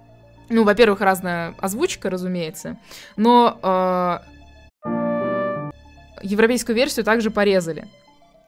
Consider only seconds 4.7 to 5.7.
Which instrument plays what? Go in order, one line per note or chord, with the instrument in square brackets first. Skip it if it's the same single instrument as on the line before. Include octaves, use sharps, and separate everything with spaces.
[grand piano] A#2 F3 A#3 D4 [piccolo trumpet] D5
[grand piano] B2 G3 B3 D#4
D3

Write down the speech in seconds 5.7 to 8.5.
европейскую версию также порезали.